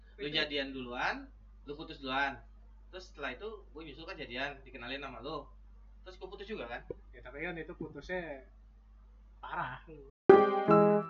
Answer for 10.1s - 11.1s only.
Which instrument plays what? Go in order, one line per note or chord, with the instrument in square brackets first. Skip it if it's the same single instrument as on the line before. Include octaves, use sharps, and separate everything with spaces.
[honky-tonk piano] G#3 G5 [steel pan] G4
[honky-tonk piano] E3 E6 [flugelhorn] G#3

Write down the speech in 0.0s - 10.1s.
lu jadian duluan, lu putus duluan. Terus setelah itu gue nyusul kan jadian, dikenalin sama lu. Terus gue putus juga kan? Ya, tapi kan itu putusnya parah.